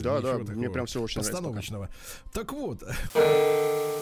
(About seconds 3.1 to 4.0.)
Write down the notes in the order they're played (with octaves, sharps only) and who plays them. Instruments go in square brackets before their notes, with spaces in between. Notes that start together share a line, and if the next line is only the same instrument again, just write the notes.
[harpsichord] D3 D#3